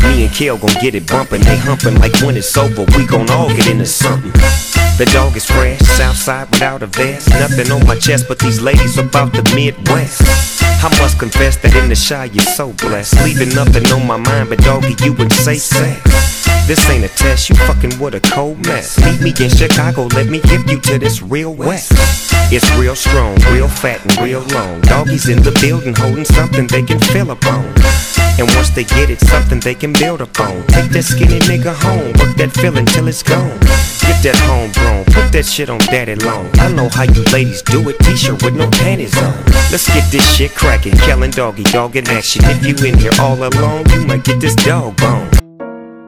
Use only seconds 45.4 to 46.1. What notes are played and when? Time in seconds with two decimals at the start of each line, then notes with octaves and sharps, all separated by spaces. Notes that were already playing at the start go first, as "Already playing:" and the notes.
Already playing: E3
45.60 A#3 E4 A#4 C#5